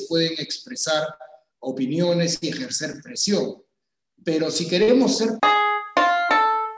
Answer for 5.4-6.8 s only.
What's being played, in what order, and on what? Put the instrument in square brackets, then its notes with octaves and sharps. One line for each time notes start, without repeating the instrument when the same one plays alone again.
[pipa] G#4
F4
A4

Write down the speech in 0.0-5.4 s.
pueden expresar opiniones y ejercer presión. Pero si queremos ser